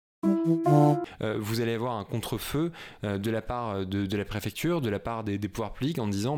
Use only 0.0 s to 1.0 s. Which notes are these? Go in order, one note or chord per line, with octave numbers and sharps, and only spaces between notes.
G3 E4
E3
D3 F4